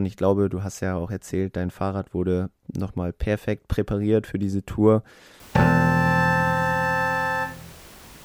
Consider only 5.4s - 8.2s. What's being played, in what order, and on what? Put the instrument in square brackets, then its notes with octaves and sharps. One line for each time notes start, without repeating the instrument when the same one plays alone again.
[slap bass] E1 F2 [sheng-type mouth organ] C4 A5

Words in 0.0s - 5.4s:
Und ich glaube, du hast ja auch erzählt, dein Fahrrad wurde nochmal perfekt präpariert für diese Tour.